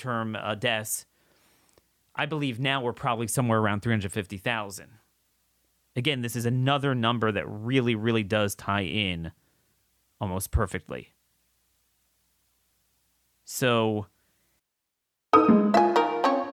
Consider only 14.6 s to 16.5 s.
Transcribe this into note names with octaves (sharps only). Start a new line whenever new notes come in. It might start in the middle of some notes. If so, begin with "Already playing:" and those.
D#4 A4 B4 D#6
G#3
F4 E5 G#5
D#3 A#4
C4 C#4 C#5